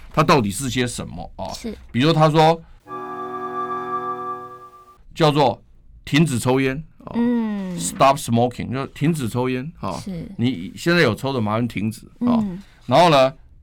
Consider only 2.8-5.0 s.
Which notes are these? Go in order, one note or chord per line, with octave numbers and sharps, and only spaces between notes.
G2 B2 E3 B3 G#5 D6